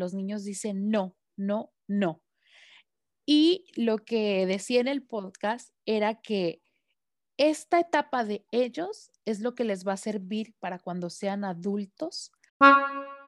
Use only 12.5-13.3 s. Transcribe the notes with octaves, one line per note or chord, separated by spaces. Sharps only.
C#4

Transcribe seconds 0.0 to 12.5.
los niños dicen no, no, no. Y lo que decía en el podcast era que esta etapa de ellos es lo que les va a servir para cuando sean adultos